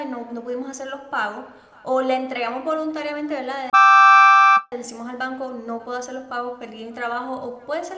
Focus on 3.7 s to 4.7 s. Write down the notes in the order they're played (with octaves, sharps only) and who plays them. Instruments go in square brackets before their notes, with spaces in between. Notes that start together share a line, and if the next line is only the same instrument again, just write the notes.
[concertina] G5 D6 E6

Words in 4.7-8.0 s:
Le decimos al banco no puedo hacer los pagos, perdí mi trabajo o puede ser